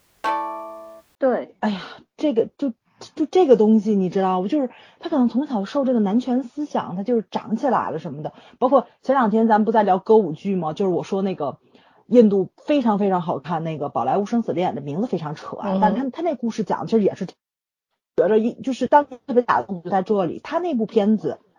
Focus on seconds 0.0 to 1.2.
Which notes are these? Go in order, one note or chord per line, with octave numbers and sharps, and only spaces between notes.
A3 E4 A4 D5